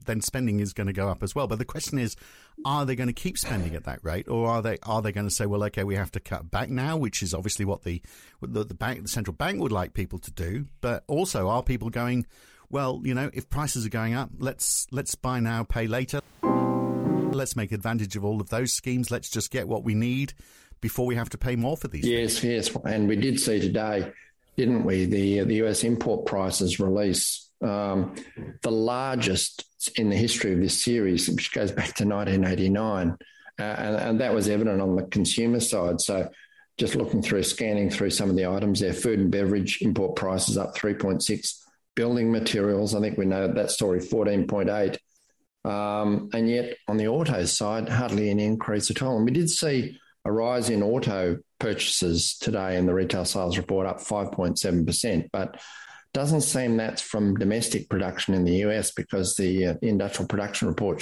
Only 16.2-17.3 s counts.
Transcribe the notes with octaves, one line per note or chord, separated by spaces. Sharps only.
B2 G3 C4 E4 C6
C3 D#3 F#3